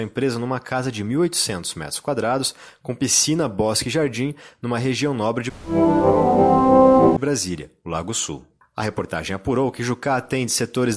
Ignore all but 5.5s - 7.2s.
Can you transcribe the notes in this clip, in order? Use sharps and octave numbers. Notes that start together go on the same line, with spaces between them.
G2 E3 G3 E4
D4
G2 E3 G3 C4
A3
B3
G2 E3 G3 C4
G2 E3 G3
A2 E3 G3 B3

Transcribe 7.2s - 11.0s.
Brasília, o Lago Sul. A reportagem apurou que Jucá atende setores